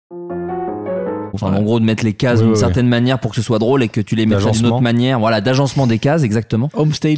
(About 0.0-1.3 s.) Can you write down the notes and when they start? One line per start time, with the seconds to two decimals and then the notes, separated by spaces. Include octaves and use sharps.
0.11 F3
0.30 F2 F4
0.48 F3 F#4
0.67 G#2 G#4
0.86 F#3 C#5
0.96 B4
1.06 G#2 A4